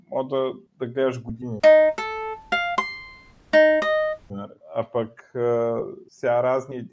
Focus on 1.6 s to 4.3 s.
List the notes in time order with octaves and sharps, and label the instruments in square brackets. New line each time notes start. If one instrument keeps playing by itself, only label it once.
[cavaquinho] D#4
A4
F5
C6
D#4
D#5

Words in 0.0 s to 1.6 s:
мога да, да гледаш години.